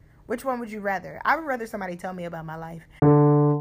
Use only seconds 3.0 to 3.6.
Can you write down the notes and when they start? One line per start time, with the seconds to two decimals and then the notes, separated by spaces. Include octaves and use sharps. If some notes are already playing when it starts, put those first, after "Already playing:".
3.02 D3